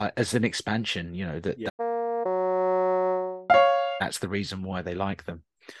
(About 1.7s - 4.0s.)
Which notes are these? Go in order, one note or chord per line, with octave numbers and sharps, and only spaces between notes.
A#3
F#3
C#5 F5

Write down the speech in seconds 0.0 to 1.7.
like as an expansion. You know that Yeah.